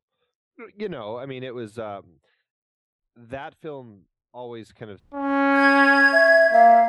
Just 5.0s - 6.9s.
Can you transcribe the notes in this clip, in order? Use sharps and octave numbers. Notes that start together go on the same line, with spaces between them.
C#4
G#6
E5
A#3 E5 F5